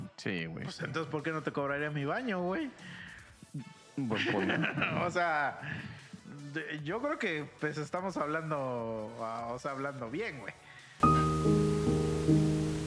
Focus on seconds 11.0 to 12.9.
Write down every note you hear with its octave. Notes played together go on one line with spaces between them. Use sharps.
D#2 D#6
D#3 G#3
D#2
D#3 G#3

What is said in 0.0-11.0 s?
Sí, güey. Pues sí. entonces, ¿por qué no te cobraría mi baño, güey? Buen punto. o sea, yo creo que pues estamos hablando, ah, o sea, hablando bien, güey.